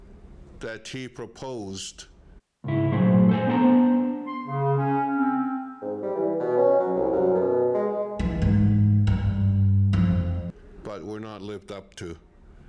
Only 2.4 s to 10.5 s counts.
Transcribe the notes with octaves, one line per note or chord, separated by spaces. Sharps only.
C#2 G#2 E4
G2 A#2 F#3 A3 G#4 C5
A4 C5 G#5
B3 D4 C5 G5 A5 A#5
C6
C#3
C#4
C4
G#2
G3
E3
B2
C#4
F#3
C2
F#2
B2
G#3
E3
G#2
G2
F2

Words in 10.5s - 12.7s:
but were not lived up to.